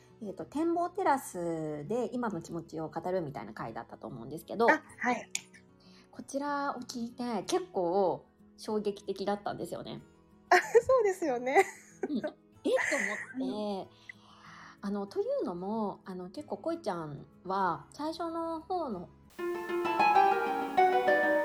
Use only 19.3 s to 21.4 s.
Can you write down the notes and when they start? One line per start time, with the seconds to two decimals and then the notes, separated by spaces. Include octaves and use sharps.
19.39 F4
19.55 A4
19.69 F4
19.85 E4 A5
19.99 E4 G#5
20.15 G4 G5
20.31 A#4
20.46 C#4
20.61 C#4
20.77 F#4 F#5
20.92 B4
21.07 D#4 D5
21.23 D#4